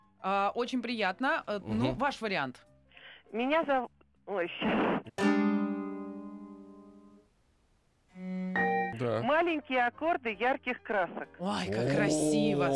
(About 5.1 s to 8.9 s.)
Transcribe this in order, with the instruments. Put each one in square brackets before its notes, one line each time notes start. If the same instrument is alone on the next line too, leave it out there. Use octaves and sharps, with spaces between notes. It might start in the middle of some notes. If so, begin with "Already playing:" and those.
[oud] G3 G#3 D4
[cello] F#3
[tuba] A#2 [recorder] G5 [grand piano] A#6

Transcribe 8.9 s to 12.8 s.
Да. Маленькие аккорды ярких красок. Ой, как красиво.